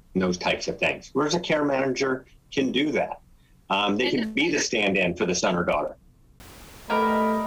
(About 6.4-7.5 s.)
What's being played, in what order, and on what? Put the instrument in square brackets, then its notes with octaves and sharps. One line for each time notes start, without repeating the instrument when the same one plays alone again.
[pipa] G3 B3 A#4 [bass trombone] A3 [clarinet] D#5 [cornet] B5